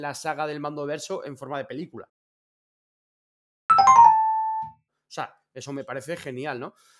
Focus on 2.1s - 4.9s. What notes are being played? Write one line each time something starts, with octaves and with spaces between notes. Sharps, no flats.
E6
G5
C6
A#5
A5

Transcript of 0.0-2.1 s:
la saga del mando verso en forma de película.